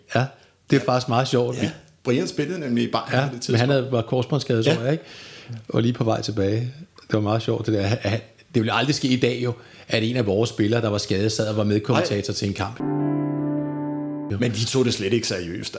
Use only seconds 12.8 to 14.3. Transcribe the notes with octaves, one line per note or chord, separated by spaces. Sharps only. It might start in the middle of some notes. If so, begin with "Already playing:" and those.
Already playing: D3 G3 C4 D4 F4
E4
D4
D4